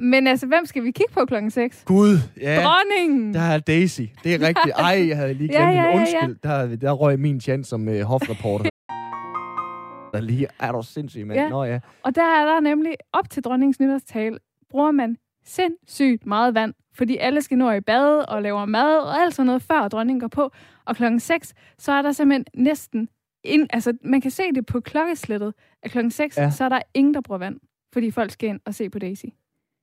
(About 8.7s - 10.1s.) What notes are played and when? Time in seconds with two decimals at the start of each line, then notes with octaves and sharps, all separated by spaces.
8.89 A#2 G5 A#5
9.12 A#5 C#6
9.23 F3
9.34 C6 D#6
9.57 F3 C6 D#6
9.91 C#4